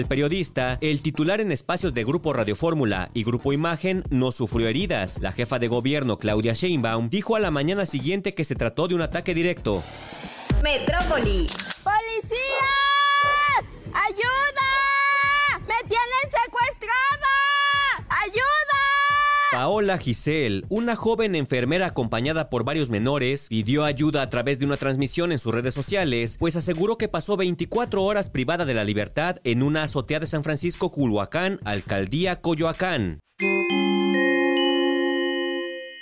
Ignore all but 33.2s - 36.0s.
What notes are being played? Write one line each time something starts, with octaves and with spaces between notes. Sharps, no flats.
G3 F4 C7 D#7
G3 C#4 G7
C5 A#6
F#7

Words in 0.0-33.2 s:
el periodista, el titular en espacios de Grupo Radio Fórmula y Grupo Imagen no sufrió heridas. La jefa de gobierno, Claudia Sheinbaum, dijo a la mañana siguiente que se trató de un ataque directo. Metrópoli. ¡Policía! ¡Ayuda! ¡Me tienen secuestrada! ¡Ayuda! Paola Giselle, una joven enfermera acompañada por varios menores, pidió ayuda a través de una transmisión en sus redes sociales, pues aseguró que pasó 24 horas privada de la libertad en una azotea de San Francisco, Culhuacán, alcaldía Coyoacán.